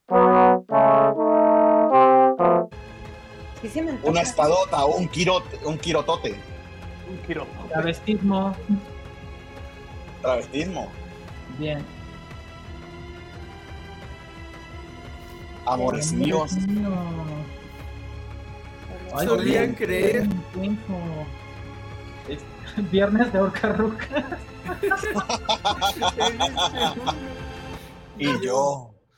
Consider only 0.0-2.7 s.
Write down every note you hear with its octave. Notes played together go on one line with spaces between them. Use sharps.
F#3 B3
C#3 G#3 A3
A3 D#4
C4 G4
F3 F#3 A3 B3